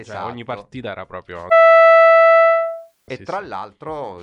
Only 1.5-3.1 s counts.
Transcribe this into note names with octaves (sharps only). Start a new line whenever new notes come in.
E5